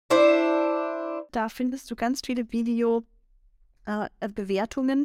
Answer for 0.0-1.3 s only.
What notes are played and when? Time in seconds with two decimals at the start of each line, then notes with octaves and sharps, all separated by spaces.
0.10 D4 E4 C5